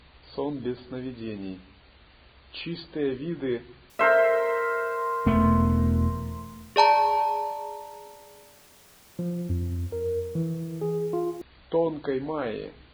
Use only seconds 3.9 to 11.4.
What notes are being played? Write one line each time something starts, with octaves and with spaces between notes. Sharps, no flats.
A#4 C5 E5
E1 A3 B3
G#4 D5 A5 A#5
F3
F2
A#4
E3
G#4
F4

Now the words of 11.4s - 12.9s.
тонкой майи